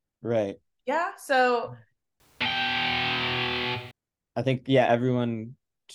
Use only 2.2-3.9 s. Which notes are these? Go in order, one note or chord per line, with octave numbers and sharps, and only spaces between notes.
B2 G5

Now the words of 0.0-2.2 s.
Right. Yeah. So